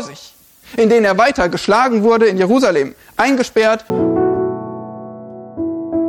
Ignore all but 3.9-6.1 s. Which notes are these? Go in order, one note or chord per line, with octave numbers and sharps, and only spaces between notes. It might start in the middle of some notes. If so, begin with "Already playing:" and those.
Already playing: B2 F#3 B3 A4
E4
F#4
F#4
E4
E4